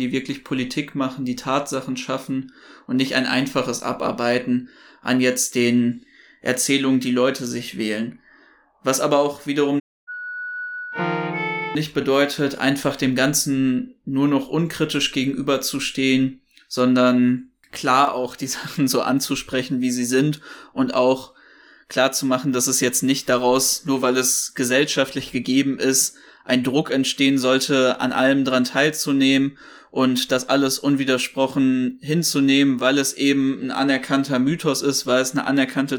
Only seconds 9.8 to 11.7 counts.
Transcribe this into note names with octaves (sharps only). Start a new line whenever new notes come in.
F#6
D#3 F3 A#4
A4 C#7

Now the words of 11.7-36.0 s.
nicht bedeutet, einfach dem Ganzen nur noch unkritisch gegenüberzustehen, sondern klar auch die Sachen so anzusprechen, wie sie sind und auch klar zu dass es jetzt nicht daraus, nur weil es gesellschaftlich gegeben ist, ein Druck entstehen sollte, an allem dran teilzunehmen und das alles unwidersprochen hinzunehmen, weil es eben ein anerkannter Mythos ist, weil es eine anerkannte